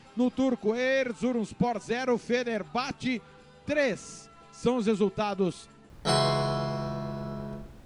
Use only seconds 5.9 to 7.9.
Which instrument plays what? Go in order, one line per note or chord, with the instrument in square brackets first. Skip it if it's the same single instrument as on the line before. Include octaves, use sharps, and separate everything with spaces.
[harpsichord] C#2 E3 F#4 C6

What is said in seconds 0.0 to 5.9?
No turco, Erzurumspor 0, Fenerbahçe 3. São os resultados